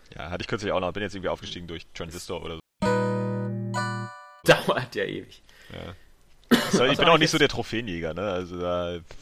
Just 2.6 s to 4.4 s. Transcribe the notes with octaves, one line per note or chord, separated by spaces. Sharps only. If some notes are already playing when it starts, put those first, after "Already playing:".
A#2 G3 D#4 B4
D5 F#5 B5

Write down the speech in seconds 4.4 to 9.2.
Dauert ja ewig. Ja. So, ich bin auch ich nicht so der Trophäenjäger, ne? Also da,